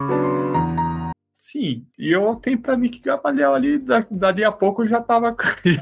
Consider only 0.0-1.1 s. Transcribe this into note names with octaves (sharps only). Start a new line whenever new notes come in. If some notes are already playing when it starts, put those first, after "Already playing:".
Already playing: C#3 B5 C#6 D6
F#3 B3 D4
C6
E2 A#5
A#5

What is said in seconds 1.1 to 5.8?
Sim, e eu tenho para mim que Gamaliel ali, dali a pouco, já tava, já